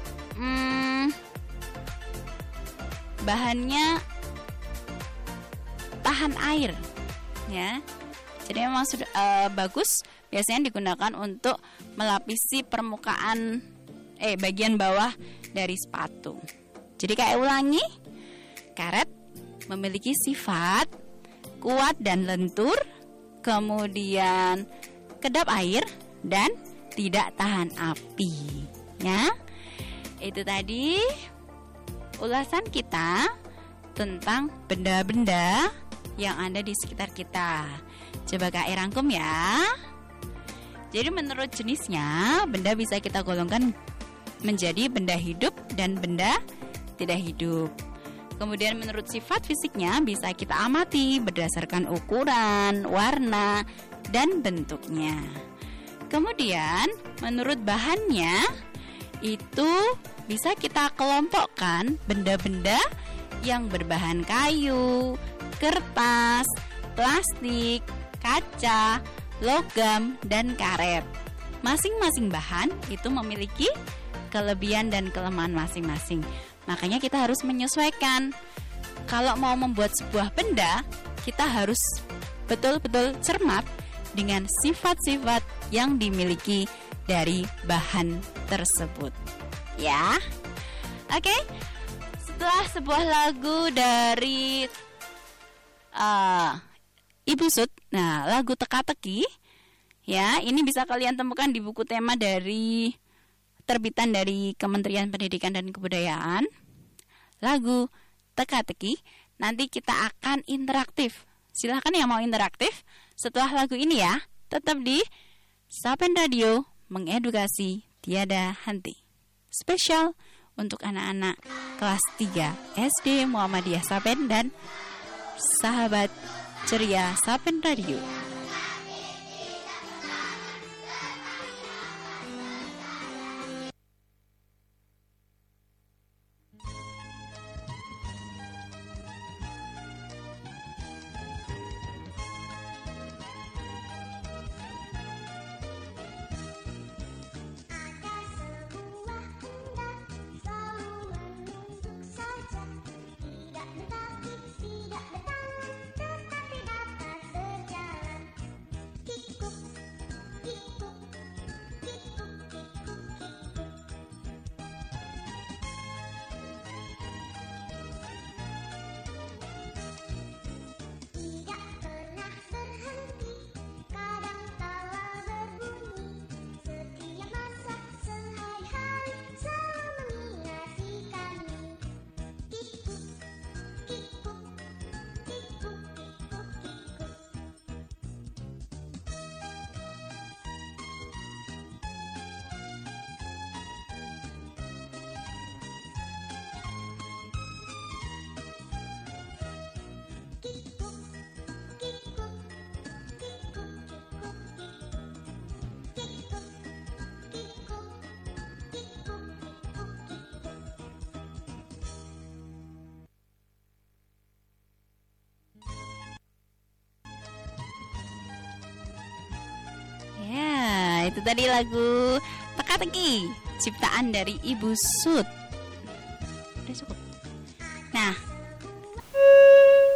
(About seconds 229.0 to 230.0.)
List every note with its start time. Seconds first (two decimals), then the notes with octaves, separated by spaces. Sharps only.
229.17 C#5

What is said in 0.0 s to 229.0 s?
hmm, bahannya tahan air ya. Jadi memang sudah e, bagus biasanya digunakan untuk melapisi permukaan eh bagian bawah dari sepatu. Jadi kayak ulangi, karet memiliki sifat kuat dan lentur, kemudian kedap air, dan tidak tahan api. Ya, itu tadi ulasan kita tentang benda-benda yang ada di sekitar kita. Coba Kak E rangkum ya. Jadi menurut jenisnya, benda bisa kita golongkan menjadi benda hidup dan benda tidak hidup. Kemudian menurut sifat fisiknya bisa kita amati berdasarkan ukuran, warna, dan bentuknya. Kemudian menurut bahannya itu bisa kita kelompokkan benda-benda yang berbahan kayu, kertas, plastik, kaca, logam, dan karet. Masing-masing bahan itu memiliki kelebihan dan kelemahan masing-masing. Makanya kita harus menyesuaikan. Kalau mau membuat sebuah benda, kita harus betul-betul cermat dengan sifat-sifat yang dimiliki dari bahan tersebut. Ya. Oke. Setelah sebuah lagu dari uh, Ibu Sud. Nah, lagu teka-teki ya, ini bisa kalian temukan di buku tema dari terbitan dari Kementerian Pendidikan dan Kebudayaan. Lagu teka-teki. Nanti kita akan interaktif. Silahkan yang mau interaktif setelah lagu ini ya. Tetap di Sapen Radio mengedukasi tiada henti. Spesial untuk anak-anak kelas 3 SD Muhammadiyah Sapen dan sahabat ceria Sapen Radio. Tadi lagu Teka-teki ciptaan dari Ibu Sud. Udah cukup. Nah,